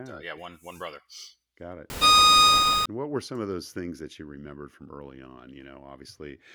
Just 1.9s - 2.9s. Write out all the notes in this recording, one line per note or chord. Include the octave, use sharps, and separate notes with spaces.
D#6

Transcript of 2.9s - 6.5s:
And what were some of those things that you remembered from early on? You know, obviously,